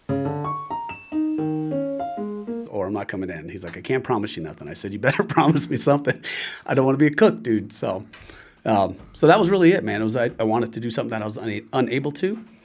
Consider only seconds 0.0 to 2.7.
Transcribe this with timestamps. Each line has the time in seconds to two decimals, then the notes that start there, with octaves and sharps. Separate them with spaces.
0.09 C#3
0.25 D3
0.44 C#6
0.71 A#5
0.89 E7
1.12 D#4
1.38 D#3
1.71 C#4
1.99 F5
2.17 G#3
2.47 A#3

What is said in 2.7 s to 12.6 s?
or I'm not coming in." He's like, "I can't promise you nothing." I said, "You better promise me something. I don't want to be a cook, dude." So, um, so that was really it, man. It was I, I wanted to do something that I was una- unable to.